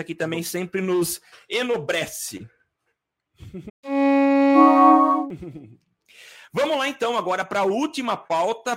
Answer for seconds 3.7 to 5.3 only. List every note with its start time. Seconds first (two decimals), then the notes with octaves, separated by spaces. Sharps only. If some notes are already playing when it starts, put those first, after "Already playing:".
3.88 C#4
4.54 D#4 F#5 C#6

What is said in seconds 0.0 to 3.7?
aqui também sempre nos enobrece.